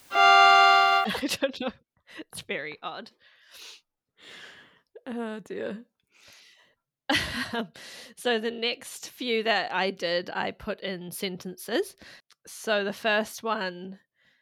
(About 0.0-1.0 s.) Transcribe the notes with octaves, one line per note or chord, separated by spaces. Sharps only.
G4 F5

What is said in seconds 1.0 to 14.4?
I don't know. It's very odd. Oh dear. so the next few that I did, I put in sentences. So the first one